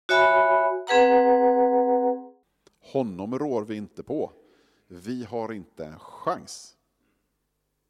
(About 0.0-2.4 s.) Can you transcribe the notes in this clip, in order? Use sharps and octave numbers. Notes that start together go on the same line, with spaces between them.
F#4 C#5 E5 G#5 B5
C4 G#4 B4 F#5 A#5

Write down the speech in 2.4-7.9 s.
Honom rår vi inte på. Vi har inte en chans.